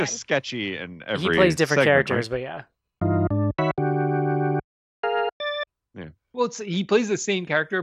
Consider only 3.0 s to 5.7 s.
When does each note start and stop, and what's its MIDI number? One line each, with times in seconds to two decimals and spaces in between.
3.01 3.27 43
3.01 3.27 52
3.01 3.27 63
3.01 3.27 65
3.30 3.51 44
3.30 3.51 62
3.58 3.71 51
3.58 3.71 66
3.58 3.71 73
3.58 3.71 76
3.58 3.71 83
3.78 4.59 50
3.78 4.59 66
3.78 4.59 67
5.03 5.29 68
5.03 5.29 70
5.03 5.29 77
5.40 5.63 74
5.40 5.63 93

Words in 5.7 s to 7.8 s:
yeah. Well, it's, he plays the same character,